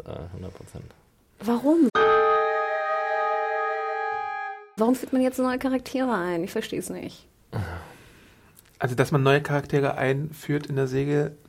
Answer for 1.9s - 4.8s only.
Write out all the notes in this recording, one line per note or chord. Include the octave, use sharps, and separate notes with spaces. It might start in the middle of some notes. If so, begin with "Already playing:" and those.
G#4 A4 D#5 G5 G#5 D#6 G6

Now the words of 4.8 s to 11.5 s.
Warum führt man jetzt neue Charaktere ein? Ich verstehe es nicht. Also, dass man neue Charaktere einführt in der Serie,